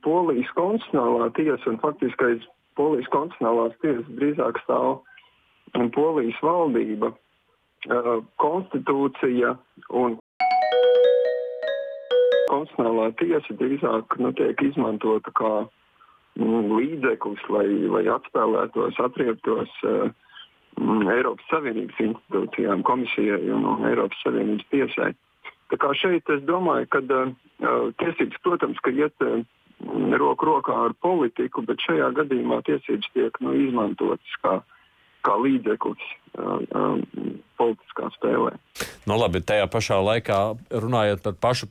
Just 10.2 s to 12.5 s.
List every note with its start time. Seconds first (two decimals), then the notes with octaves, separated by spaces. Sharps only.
10.40 F#5
10.51 F#5
10.62 D#5
10.72 B4
10.83 B4
10.95 B4
11.04 C#5
11.25 D#5
11.63 D#5
11.67 C#5
12.11 B4
12.32 C#5